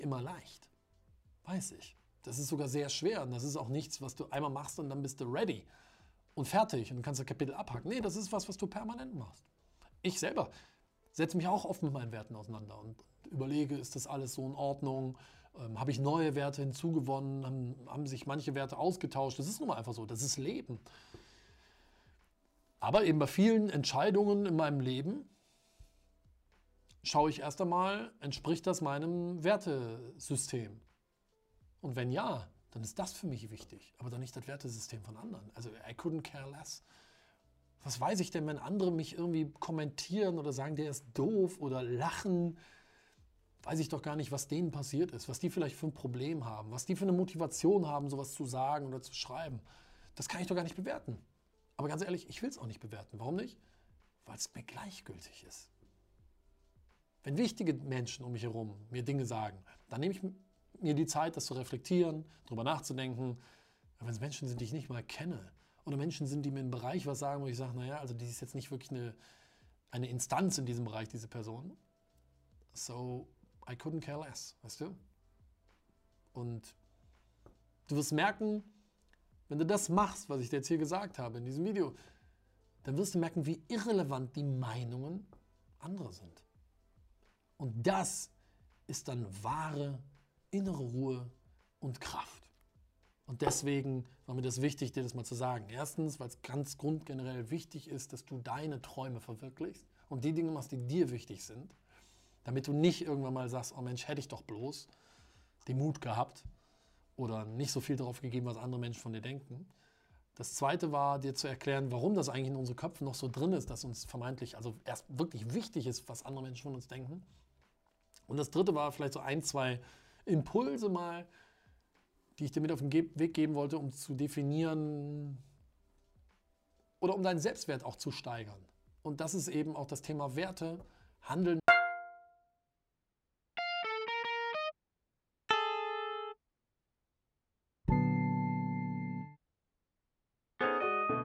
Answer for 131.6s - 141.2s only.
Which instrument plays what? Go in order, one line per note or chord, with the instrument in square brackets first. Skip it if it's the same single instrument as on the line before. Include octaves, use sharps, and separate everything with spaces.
[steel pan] F5
[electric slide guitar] F5
A4
A#4
A#4
D#5
[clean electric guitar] G#4 A4
[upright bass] A#2 [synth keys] D3 A5 C7 [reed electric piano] F#3 B3
[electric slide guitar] B3 C#4 D#4 [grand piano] G#4 A4 C5
[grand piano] G#3 F#4 D5 [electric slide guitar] D#5
[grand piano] B2 D3 A3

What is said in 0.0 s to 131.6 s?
immer leicht. Weiß ich. Das ist sogar sehr schwer und das ist auch nichts, was du einmal machst und dann bist du ready und fertig und kannst das Kapitel abhaken. Nee, das ist was, was du permanent machst. Ich selber setze mich auch oft mit meinen Werten auseinander und überlege, ist das alles so in Ordnung? Ähm, habe ich neue Werte hinzugewonnen? Haben, haben sich manche Werte ausgetauscht? Das ist nun mal einfach so. Das ist Leben. Aber eben bei vielen Entscheidungen in meinem Leben schaue ich erst einmal, entspricht das meinem Wertesystem? Und wenn ja, dann ist das für mich wichtig, aber dann nicht das Wertesystem von anderen. Also I couldn't care less. Was weiß ich denn, wenn andere mich irgendwie kommentieren oder sagen, der ist doof oder lachen? Weiß ich doch gar nicht, was denen passiert ist, was die vielleicht für ein Problem haben, was die für eine Motivation haben, sowas zu sagen oder zu schreiben. Das kann ich doch gar nicht bewerten. Aber ganz ehrlich, ich will es auch nicht bewerten. Warum nicht? Weil es mir gleichgültig ist. Wenn wichtige Menschen um mich herum mir Dinge sagen, dann nehme ich mir die Zeit, das zu reflektieren, darüber nachzudenken. Aber wenn es Menschen sind, die ich nicht mal kenne, oder Menschen sind, die mir im Bereich was sagen, wo ich sage, naja, also die ist jetzt nicht wirklich eine, eine Instanz in diesem Bereich, diese Person. So, I couldn't care less, weißt du? Und du wirst merken, wenn du das machst, was ich dir jetzt hier gesagt habe in diesem Video, dann wirst du merken, wie irrelevant die Meinungen anderer sind. Und das ist dann wahre innere Ruhe und Kraft. Und deswegen war mir das wichtig, dir das mal zu sagen. Erstens, weil es ganz grundgenerell wichtig ist, dass du deine Träume verwirklichst und die Dinge machst, die dir wichtig sind, damit du nicht irgendwann mal sagst, oh Mensch, hätte ich doch bloß den Mut gehabt oder nicht so viel darauf gegeben, was andere Menschen von dir denken. Das zweite war, dir zu erklären, warum das eigentlich in unseren Köpfen noch so drin ist, dass uns vermeintlich, also erst wirklich wichtig ist, was andere Menschen von uns denken. Und das dritte war vielleicht so ein, zwei Impulse mal, die ich dir mit auf den Weg geben wollte, um zu definieren oder um deinen Selbstwert auch zu steigern. Und das ist eben auch das Thema Werte, Handeln